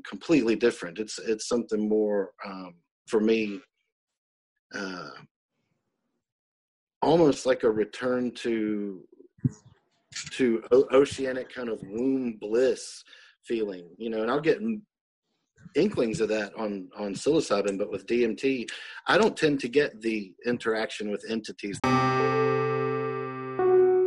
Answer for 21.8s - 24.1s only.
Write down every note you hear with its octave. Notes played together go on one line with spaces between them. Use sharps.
C3
A4
F#4